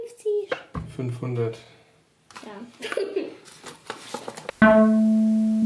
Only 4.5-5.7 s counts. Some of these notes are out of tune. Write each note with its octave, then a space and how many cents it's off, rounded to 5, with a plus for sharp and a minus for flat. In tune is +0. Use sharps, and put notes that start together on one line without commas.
A3 -10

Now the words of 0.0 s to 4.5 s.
500. Ja.